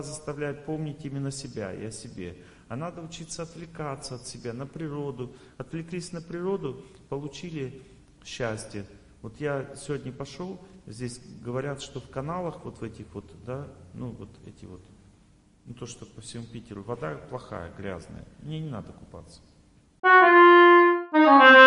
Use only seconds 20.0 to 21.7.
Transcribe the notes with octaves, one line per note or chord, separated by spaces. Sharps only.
F#4
F4
D#4
C#4
C4
C4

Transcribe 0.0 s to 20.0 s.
заставляет помнить именно себя и о себе. А надо учиться отвлекаться от себя на природу. Отвлеклись на природу, получили счастье. Вот я сегодня пошел, здесь говорят, что в каналах вот в этих вот, да, ну вот эти вот, ну то, что по всему Питеру, вода плохая, грязная. Мне не надо купаться.